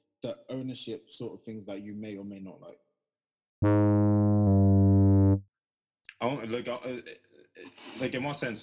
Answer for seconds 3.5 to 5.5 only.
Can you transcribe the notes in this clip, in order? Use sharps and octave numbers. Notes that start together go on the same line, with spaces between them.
G#2
G2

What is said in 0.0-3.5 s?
the ownership sort of things that you may or may not like?